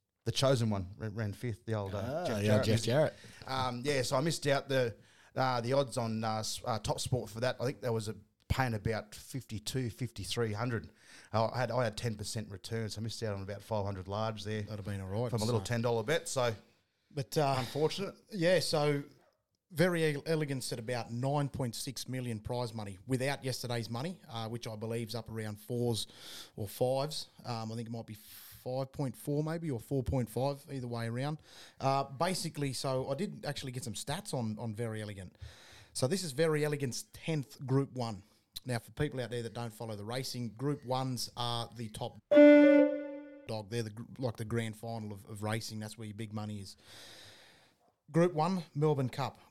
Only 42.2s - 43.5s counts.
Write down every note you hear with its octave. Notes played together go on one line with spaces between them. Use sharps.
D4 D5
C#5
C5